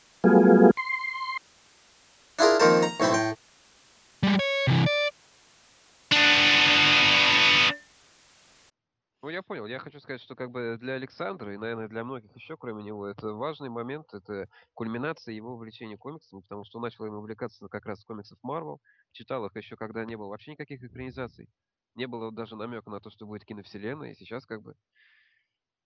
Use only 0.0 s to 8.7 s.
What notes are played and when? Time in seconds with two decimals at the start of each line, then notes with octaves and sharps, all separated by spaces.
0.24 F#3 G3 A3 B3 F4 G#4
0.77 C6
2.39 D4 E4 F4 G#4 A#4
2.60 F2 D#3 A#3 A#4 C5 A5
2.83 A#5
3.00 B1 A2 C4 C5 B5
3.13 A2 G5
4.23 G3 G#3
4.39 C#5
4.67 C3 E3
4.86 D5
6.12 B3 D4